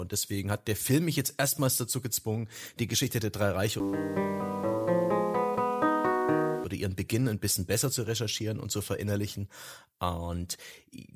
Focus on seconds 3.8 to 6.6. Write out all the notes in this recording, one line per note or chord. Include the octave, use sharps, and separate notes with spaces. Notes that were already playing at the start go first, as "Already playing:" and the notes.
Already playing: G2
D#3
G3
B3
A2
F3
G#3
B3
B3
D#4
F#4
D#3